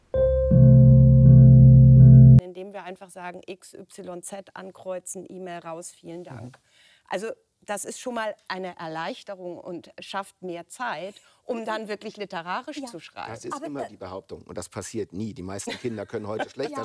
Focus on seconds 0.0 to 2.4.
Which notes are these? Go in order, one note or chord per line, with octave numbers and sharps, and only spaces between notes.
C2 C5
C3 E3 A3
C2
C3 E3 A3
C2
C3 E3 A3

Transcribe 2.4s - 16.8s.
indem wir einfach sagen, X, Y, Z ankreuzen, E-Mail raus, vielen Dank. Mhm. Also das ist schon mal eine Erleichterung und schafft mehr Zeit, um dann wirklich literarisch ja. zu schreiben. Das ist Aber immer die Behauptung und das passiert nie. Die meisten Kinder können heute schlechter ja.